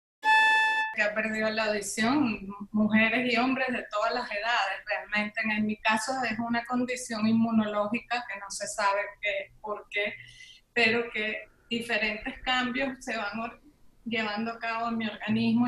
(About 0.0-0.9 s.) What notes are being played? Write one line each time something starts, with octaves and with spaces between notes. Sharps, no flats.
A5